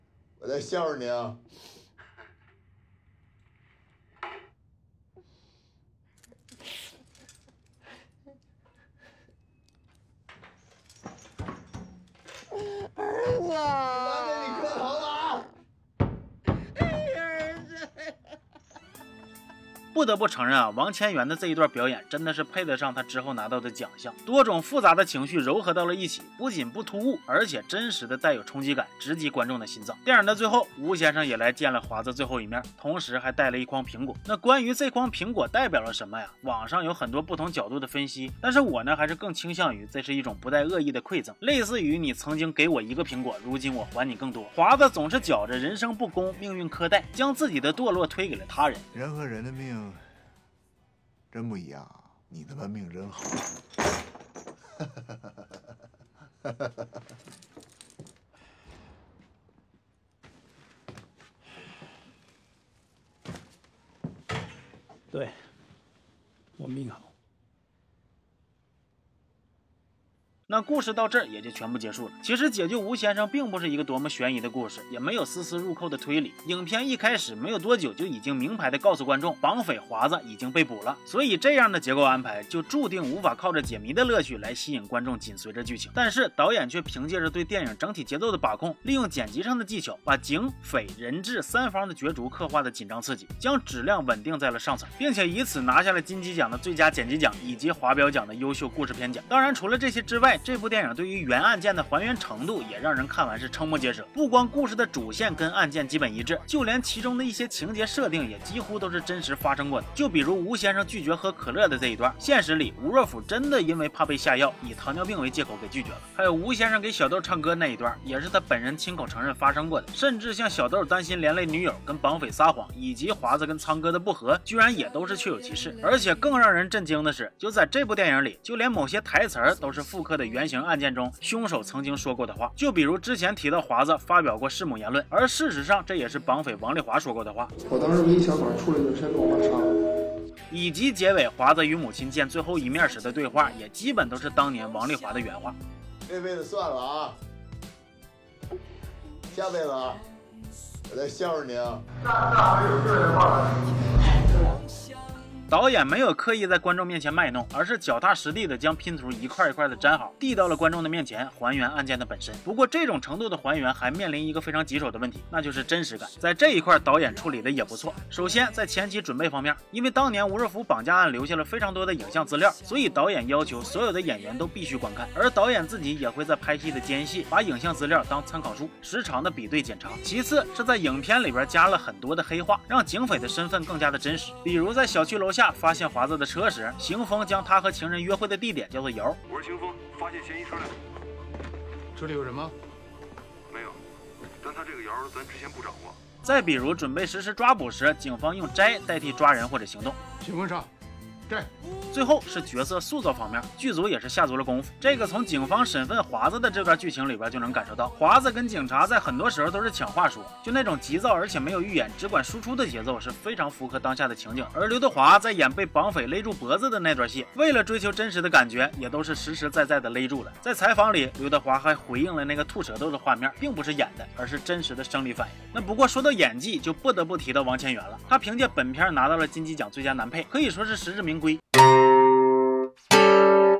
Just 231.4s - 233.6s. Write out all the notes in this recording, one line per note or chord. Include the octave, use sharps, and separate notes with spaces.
C3 A#5
G3 C#4 A4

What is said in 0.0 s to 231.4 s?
我再孝顺你啊。儿不得不承认啊，王千源的这一段表演真的是配得上他之后拿到的奖项。多种复杂的情绪糅合到了一起，不仅不突兀，而且真实的带有冲击感，直击观众的心脏。电影的最后，吴先生也来见了华子最后一面，同时还带了一筐苹果。那关于这筐苹果代表了什么呀？网上有很多不同角度的分析，但是我呢还是更倾向于这是一种不带恶意的馈赠，类似于你曾经给我一个苹果，如今我还你更多。华子总是觉着人生不公，命运苛待，将自己的堕落推给了他人。人和人的命真不一样，你他妈命真好。对，我命好。那故事到这儿也就全部结束了。其实解救吴先生并不是一个多么悬疑的故事，也没有丝丝入扣的推理。影片一开始没有多久就已经明牌的告诉观众，绑匪华子已经被捕了。所以这样的结构安排就注定无法靠着解谜的乐趣来吸引观众紧随着剧情。但是导演却凭借着对电影整体节奏的把控，利用剪辑上的技巧，把警匪人质三方的角逐刻画的紧张刺激，将质量稳定在了上层，并且以此拿下了金鸡奖的最佳剪辑奖以及华表奖的优秀故事片奖。当然，除了这些之外，这部电影对于原案件的还原程度也让人看完是瞠目结舌。不光故事的主线跟案件基本一致，就连其中的一些情节设定也几乎都是真实发生过的。就比如吴先生拒绝喝可乐的这一段，现实里吴若甫真的因为怕被下药，以糖尿病为借口给拒绝了。还有吴先生给小豆唱歌那一段，也是他本人亲口承认发生过的。甚至像小豆担心连累女友跟绑匪撒谎，以及华子跟苍哥的不和，居然也都是确有其事。而且更让人震惊的是，就在这部电影里，就连某些台词儿都是复刻的原型。案件中凶手曾经说过的话，就比如之前提到华子发表过弑母言论，而事实上这也是绑匪王丽华说过的话。我当时唯一想法出来就是先把我妈杀了。以及结尾华子与母亲见最后一面时的对话，也基本都是当年王丽华的原话。这辈子算了啊，下辈子啊，我再孝顺你啊。导演没有刻意在观众面前卖弄，而是脚踏实地的将拼图一块一块的粘好，递到了观众的面前，还原案件的本身。不过这种程度的还原还面临一个非常棘手的问题，那就是真实感。在这一块，导演处理的也不错。首先在前期准备方面，因为当年吴若甫绑架案留下了非常多的影像资料，所以导演要求所有的演员都必须观看，而导演自己也会在拍戏的间隙把影像资料当参考书，时常的比对检查。其次是在影片里边加了很多的黑话，让警匪的身份更加的真实。比如在小区楼下。下发现华子的车时，邢峰将他和情人约会的地点叫做窑。我是邢峰，发现嫌疑车辆。这里有人吗？没有，但他这个窑咱之前不掌握。再比如准备实施抓捕时，警方用摘代替抓人或者行动。邢峰上，摘。最后是角色塑造方面，剧组也是下足了功夫。这个从警方审问华子的这段剧情里边就能感受到，华子跟警察在很多时候都是抢话说，就那种急躁而且没有预演，只管输出的节奏是非常符合当下的情景。而刘德华在演被绑匪勒住脖子的那段戏，为了追求真实的感觉，也都是实实在在的勒住了。在采访里，刘德华还回应了那个吐舌头的画面，并不是演的，而是真实的生理反应。那不过说到演技，就不得不提到王千源了。他凭借本片拿到了金鸡奖最佳男配，可以说是实至名归。